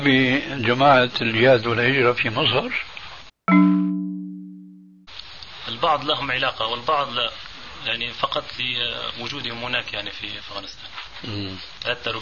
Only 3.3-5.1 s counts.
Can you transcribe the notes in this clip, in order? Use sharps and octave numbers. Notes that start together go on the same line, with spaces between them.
F#3 D4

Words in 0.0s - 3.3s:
بجماعة الجهاد والهجرة في مصر؟